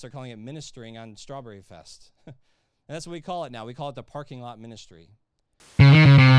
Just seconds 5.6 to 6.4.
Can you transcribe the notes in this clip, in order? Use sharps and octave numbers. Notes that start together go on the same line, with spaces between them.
C#3
D#3
C#3
C3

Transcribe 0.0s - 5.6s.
Start calling it ministering on Strawberry Fest. that's what we call it now. We call it the parking lot ministry,